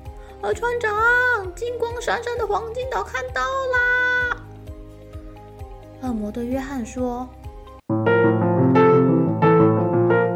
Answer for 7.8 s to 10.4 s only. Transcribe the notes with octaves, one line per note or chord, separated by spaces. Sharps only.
A2
F3 A#4
A2
F3
C3
F3 A4
C3
E3
A2
E3 A4
A2
F3
A#2
F3 A#4